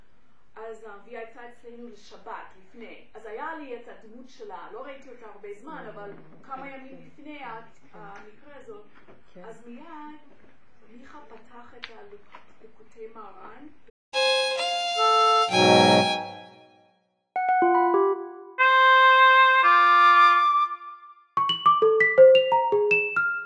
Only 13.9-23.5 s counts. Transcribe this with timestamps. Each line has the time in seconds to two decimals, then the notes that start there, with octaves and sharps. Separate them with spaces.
14.14 C5 G#5
14.57 F5
14.98 A4
15.50 G#2 B2 F#3 G5 G#5
17.36 F#5
17.49 F#5
17.62 F4
17.75 B5
17.94 G4
18.59 C5
19.63 F4 D6
21.37 C#6
21.49 F#7
21.66 D6
21.82 A4
22.00 B6
22.18 C5
22.35 F7
22.52 A#5
22.72 G#4
22.91 E7
23.16 F6